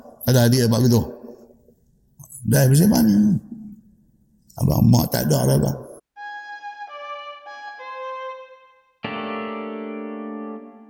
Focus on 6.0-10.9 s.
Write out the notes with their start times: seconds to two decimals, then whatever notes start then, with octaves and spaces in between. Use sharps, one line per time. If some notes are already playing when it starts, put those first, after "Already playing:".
6.18 G#5
6.90 D5
7.47 G#5
7.80 C5
9.04 A3 A#3 C#4 D4 G4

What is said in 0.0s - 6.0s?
Ada adik abang gitu. Dah, siapa ni? Abang, mak tak ada lah, abang.